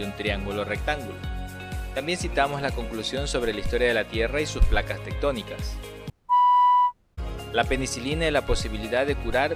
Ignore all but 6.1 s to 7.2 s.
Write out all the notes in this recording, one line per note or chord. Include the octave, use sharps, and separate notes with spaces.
B5